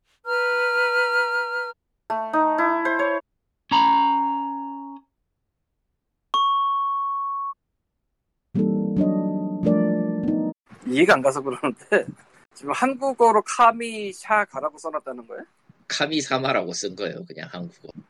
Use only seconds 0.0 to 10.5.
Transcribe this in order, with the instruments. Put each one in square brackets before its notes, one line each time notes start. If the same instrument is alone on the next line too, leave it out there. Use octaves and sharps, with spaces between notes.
[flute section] B4 A#5 F6
[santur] A3
D#4
E4
C5
C#5
[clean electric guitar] C#4 A#5 B5
[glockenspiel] C#6
[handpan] E3 G3 A#3 C4 D#4 A4
F#3 D4 C#5 D#5
F3 G3 A3 D4 A#4 D5
B3 D#4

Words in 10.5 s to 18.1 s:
이해가 안 가서 그러는데 지금 한국어로 神様라고 써놨다는 거예요? 카미사마라고 쓴 거예요. 그냥 한국어.